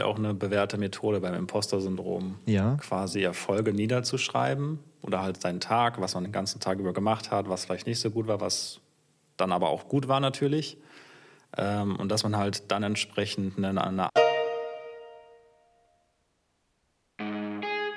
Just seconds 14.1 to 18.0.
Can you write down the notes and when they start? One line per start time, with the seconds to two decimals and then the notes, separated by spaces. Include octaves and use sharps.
14.16 A#4 D#5 F5
17.20 G#2
17.63 G#4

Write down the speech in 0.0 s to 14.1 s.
auch eine bewährte Methode beim Imposter-Syndrom, ja. quasi Erfolge niederzuschreiben oder halt seinen Tag, was man den ganzen Tag über gemacht hat, was vielleicht nicht so gut war, was dann aber auch gut war natürlich. Ähm, und dass man halt dann entsprechend eine, eine